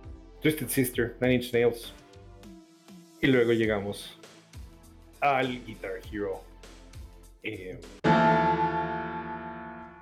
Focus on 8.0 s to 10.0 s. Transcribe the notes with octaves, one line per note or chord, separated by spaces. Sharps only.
D#2 E3 F3 A3